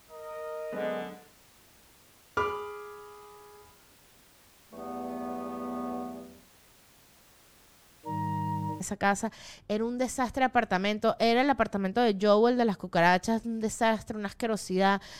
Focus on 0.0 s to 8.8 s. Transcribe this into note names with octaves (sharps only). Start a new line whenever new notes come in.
A#4 D#5
F#2 D3 G#3 B3 D4
G#4 B5 D6 F6
E2 G2 F#3 A3 B3
G#2 D#3 G3 A#5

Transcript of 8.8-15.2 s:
esa casa. Era un desastre de apartamento. Era el apartamento de Joel de las cucarachas, un desastre, una asquerosidad.